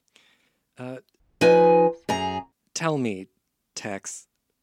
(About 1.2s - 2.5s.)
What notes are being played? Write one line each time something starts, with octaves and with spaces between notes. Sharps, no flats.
F3 D#4 B4 G#5
F#2 G#4 A#5